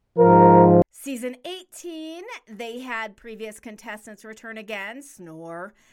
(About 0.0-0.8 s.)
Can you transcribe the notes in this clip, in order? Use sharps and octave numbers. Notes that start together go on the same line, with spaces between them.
G#2 F3 A#4